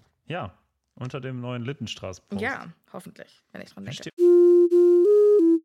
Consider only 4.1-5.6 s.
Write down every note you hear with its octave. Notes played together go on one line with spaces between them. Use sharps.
F4
F4
G#4
E4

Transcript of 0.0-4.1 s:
Ja, unter dem neuen Lindenstraße-Post. Ja, hoffentlich, wenn ich dran Wünscht denke.